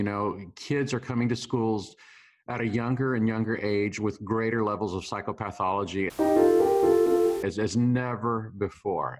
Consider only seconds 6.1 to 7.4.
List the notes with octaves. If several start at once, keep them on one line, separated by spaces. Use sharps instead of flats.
D#4 G4
F4 A4
G4 A#4
F4 A4
F4 A4
G4